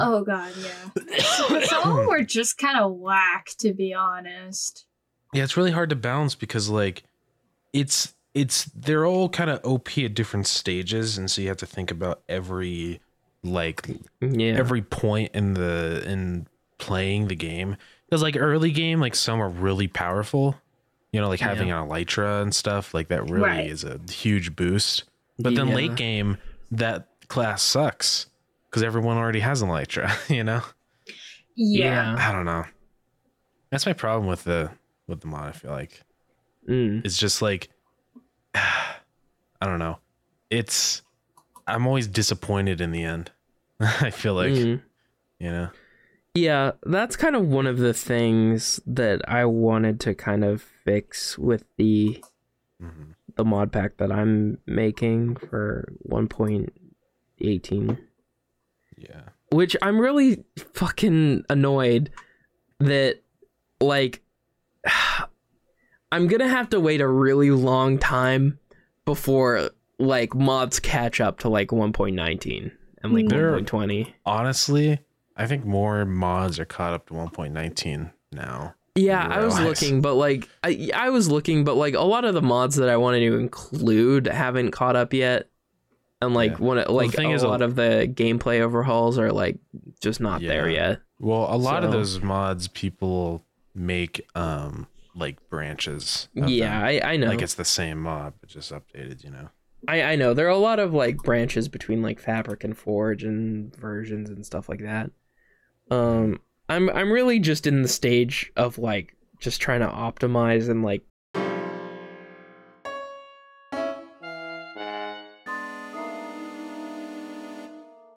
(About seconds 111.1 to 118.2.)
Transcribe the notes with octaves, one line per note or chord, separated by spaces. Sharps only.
B1 F3 G3
C#5
C#4 E4
E3 F5
G#2 F#5
G#3 B3 D4 C6 D#6 A6
A3 A#3 D#4 D#6 C7